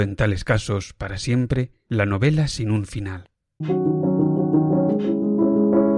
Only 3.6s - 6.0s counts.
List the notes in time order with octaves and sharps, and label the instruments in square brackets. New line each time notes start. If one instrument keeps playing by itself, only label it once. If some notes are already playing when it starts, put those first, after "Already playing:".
Already playing: [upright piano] D#3
F#3 C#4 F#4
D#3
F#3 C#4 F#4
D#3
F#3 C#4 F#4
D#3
F#3 C#4 F#4
G#3
C#4 E4
G#3
C#4 E4
G#3
C#4 E4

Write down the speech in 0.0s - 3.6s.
en tales casos para siempre la novela sin un final.